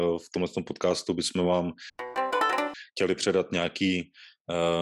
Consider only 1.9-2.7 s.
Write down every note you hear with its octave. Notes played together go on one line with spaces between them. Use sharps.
B2
G3 C4
D3 B4
A4
F#3 C4
D4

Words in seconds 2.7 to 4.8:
chtěli předat nějaký